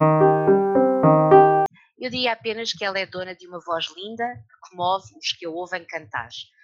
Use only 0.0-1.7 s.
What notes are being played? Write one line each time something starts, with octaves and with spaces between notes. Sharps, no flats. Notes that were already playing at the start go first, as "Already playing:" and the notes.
Already playing: D#3
G4
G3
C4
D#3
G4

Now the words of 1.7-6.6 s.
Eu diria apenas que ela é dona de uma voz linda que comove os que a ouvem cantar.